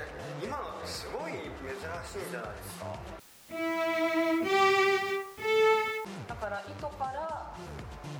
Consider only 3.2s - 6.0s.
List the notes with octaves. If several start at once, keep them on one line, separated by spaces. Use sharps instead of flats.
E4
G4
A4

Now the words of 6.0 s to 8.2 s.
だから糸から